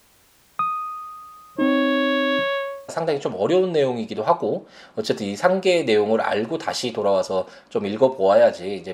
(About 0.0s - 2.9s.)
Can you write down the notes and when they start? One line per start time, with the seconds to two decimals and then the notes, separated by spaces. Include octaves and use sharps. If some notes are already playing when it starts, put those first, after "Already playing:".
0.59 D#6
1.59 C4 D#4 C#5